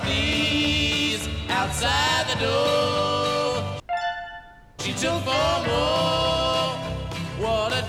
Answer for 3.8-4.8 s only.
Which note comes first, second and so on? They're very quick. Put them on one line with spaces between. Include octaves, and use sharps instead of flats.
F5 A5 A6 F#6